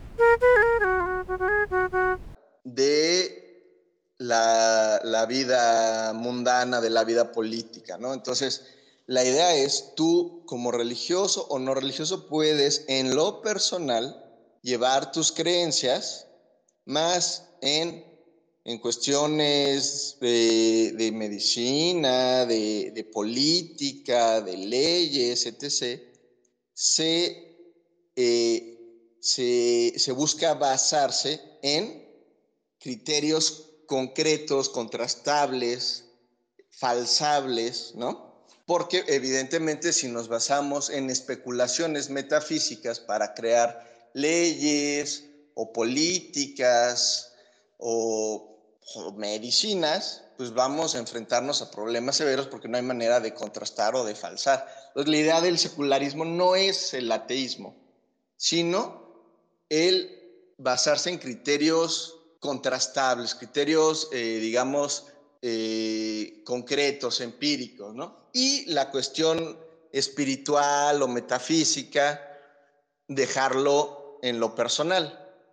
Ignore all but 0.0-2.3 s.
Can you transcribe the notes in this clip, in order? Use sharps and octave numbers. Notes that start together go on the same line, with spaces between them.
A#4
B4
G#4
A#4
G#4
F#4
F4
F#4
F#4
F#4
G#4
F#4
F#4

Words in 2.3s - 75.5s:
de la, la, vida mundana, de la vida política, ¿no? Entonces, la idea es, tú como religioso o no religioso puedes en lo personal llevar tus creencias más en, en cuestiones de, medicina, de, política, de leyes, etc. Eh, se, se busca basarse en criterios concretos, contrastables, falsables, ¿no? porque evidentemente si nos basamos en especulaciones metafísicas para crear leyes o políticas o medicinas, pues vamos a enfrentarnos a problemas severos porque no hay manera de contrastar o de falsar. Entonces, la idea del secularismo no es el ateísmo, sino el basarse en criterios contrastables, criterios, eh, digamos, eh, concretos, empíricos, ¿no? Y la cuestión espiritual o metafísica, dejarlo en lo personal.